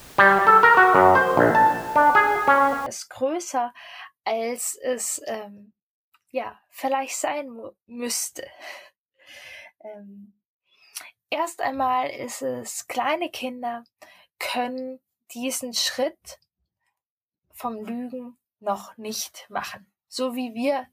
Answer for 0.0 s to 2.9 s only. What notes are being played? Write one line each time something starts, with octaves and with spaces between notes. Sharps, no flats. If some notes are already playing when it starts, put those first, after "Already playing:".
G3
A4
A#4
F#4
F#2
C5
A#1
A5
D4
G#4
C#4